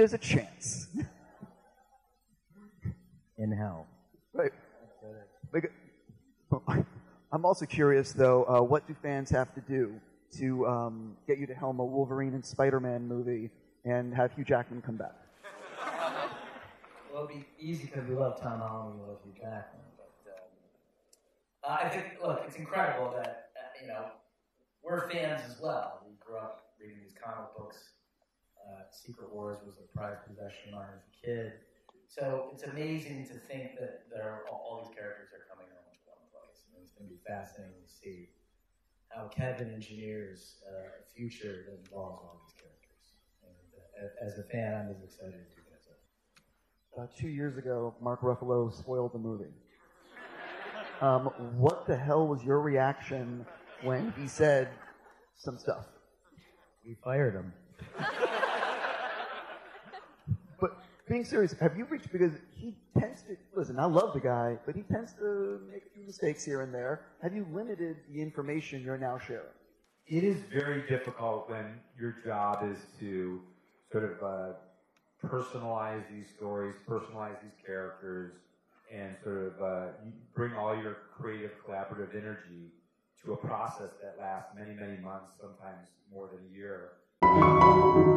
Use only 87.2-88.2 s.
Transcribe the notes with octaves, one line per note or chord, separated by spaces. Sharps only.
F#2 B5
D#3
C#6
F#2
B5
F#3
F#3
D#3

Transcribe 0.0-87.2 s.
there's a chance. In hell. Right. I'm also curious, though, uh, what do fans have to do to um, get you to helm a Wolverine and Spider-Man movie and have Hugh Jackman come back? Well, it'll be easy because we love Tom Holland, and we love Hugh Jackman. But um, I think, look, it's incredible that uh, you know we're fans as well. We grew up reading these comic books. Uh, Secret Wars was a prized possession of mine as a kid. So it's amazing to think that there are, all these characters are coming home to one place. And it's going to be fascinating to see how Kevin engineers uh, a future that involves all these characters. And uh, as a fan, I'm as excited as you guys are. Uh, two years ago, Mark Ruffalo spoiled the movie. Um, what the hell was your reaction when he said some stuff? We fired him. Being serious, have you reached because he tends to listen. I love the guy, but he tends to make a few mistakes here and there. Have you limited the information you're now sharing? It is very difficult when your job is to sort of uh, personalize these stories, personalize these characters, and sort of uh, bring all your creative, collaborative energy to a process that lasts many, many months, sometimes more than a year.